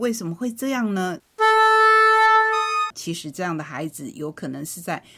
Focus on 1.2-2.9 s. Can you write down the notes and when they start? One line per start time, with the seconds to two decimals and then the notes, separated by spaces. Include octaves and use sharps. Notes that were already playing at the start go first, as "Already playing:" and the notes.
1.40 A4
2.53 D#6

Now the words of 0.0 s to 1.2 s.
为什么会这样呢？